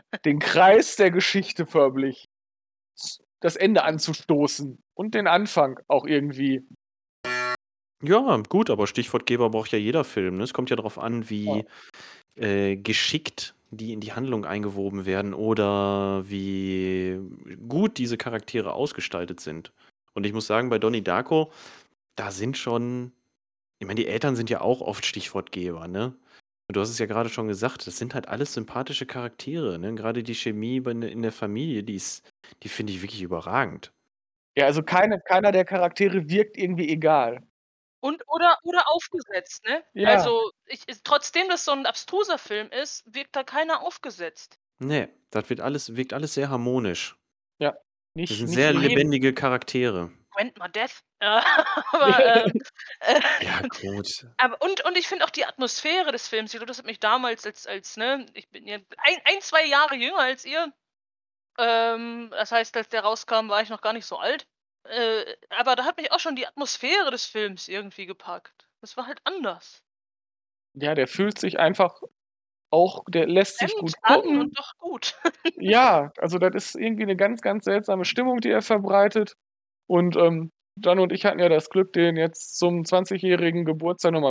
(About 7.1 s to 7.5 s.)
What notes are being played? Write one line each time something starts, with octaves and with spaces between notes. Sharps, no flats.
B2